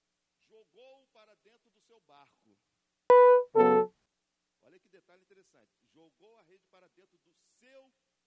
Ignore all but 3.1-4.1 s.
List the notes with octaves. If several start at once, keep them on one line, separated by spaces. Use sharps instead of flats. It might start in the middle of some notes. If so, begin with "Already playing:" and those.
Already playing: B4
C#3 F#3 B3 A4